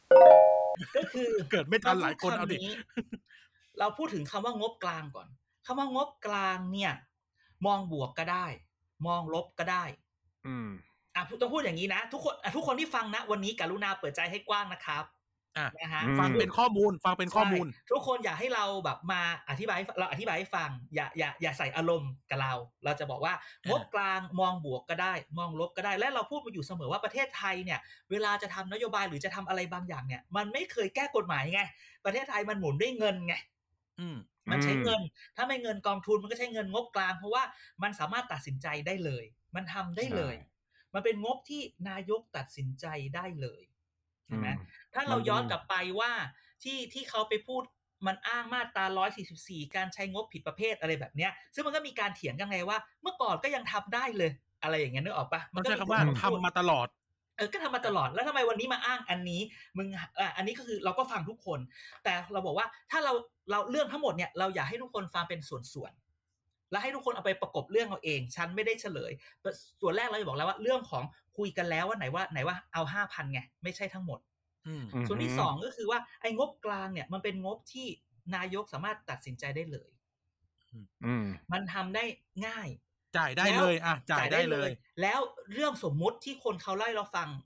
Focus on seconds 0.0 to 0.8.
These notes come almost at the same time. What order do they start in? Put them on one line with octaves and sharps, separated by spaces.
C5 A#5 F5 D#5 G#5